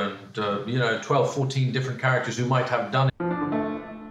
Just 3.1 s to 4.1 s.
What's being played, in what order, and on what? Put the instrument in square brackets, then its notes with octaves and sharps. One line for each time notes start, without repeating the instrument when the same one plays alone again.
[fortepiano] F3
D4
D3
A3